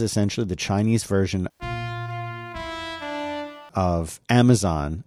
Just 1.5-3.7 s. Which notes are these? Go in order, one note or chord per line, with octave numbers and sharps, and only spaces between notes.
A#2 F4
F4
F2 E4
D4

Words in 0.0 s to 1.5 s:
essentially the Chinese version